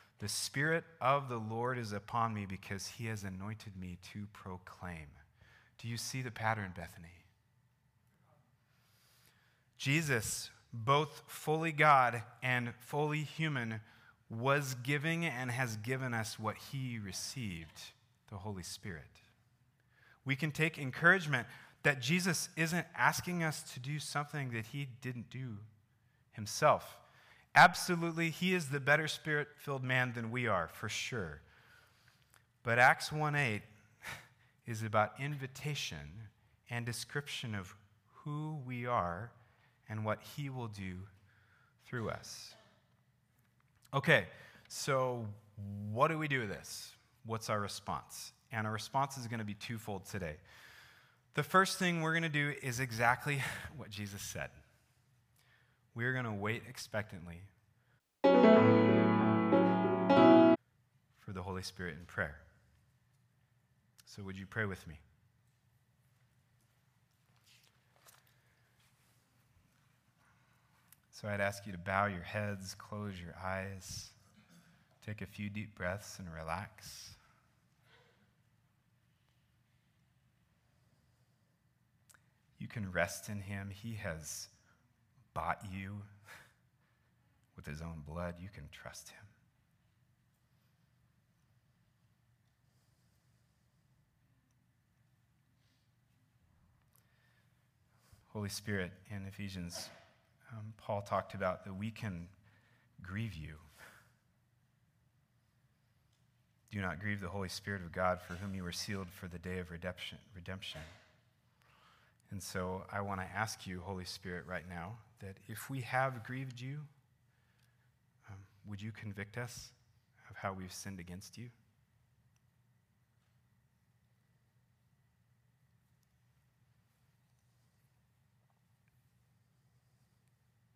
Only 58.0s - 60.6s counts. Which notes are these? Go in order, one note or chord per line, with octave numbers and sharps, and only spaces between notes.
F#3 C#4
B3
A3
A2 B3
F#3
A2
F#3 C#4
F#3
C#4
B2 E4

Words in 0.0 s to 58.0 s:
The Spirit of the Lord is upon me because he has anointed me to proclaim. Do you see the pattern, Bethany? Jesus, both fully God and fully human, was giving and has given us what he received the Holy Spirit. We can take encouragement that Jesus isn't asking us to do something that he didn't do himself. Absolutely, he is the better spirit filled man than we are, for sure. But Acts 1 8 is about invitation and description of who we are and what He will do through us. Okay, so what do we do with this? What's our response? And our response is going to be twofold today. The first thing we're going to do is exactly what Jesus said. We're going to wait expectantly